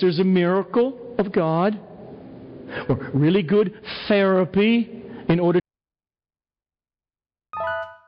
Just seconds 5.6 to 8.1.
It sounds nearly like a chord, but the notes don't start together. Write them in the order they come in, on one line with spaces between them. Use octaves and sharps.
D#6 A5 E5 B5 F#6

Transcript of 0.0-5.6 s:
there's a miracle of God or really good therapy in order